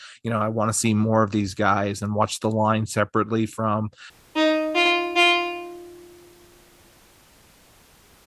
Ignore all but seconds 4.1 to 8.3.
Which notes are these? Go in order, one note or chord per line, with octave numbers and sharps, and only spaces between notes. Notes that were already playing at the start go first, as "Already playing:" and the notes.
D#4
F4
F4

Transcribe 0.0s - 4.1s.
you know I want to see more of these guys and watch the line separately from